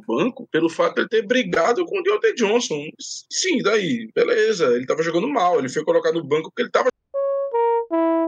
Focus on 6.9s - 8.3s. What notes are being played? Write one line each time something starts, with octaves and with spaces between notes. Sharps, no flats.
C#5
A#4
E4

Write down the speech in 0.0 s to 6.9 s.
banco pelo fato de ele ter brigado com o Deontay Johnson. Sim, daí, beleza, ele tava jogando mal, ele foi colocado no banco porque ele tava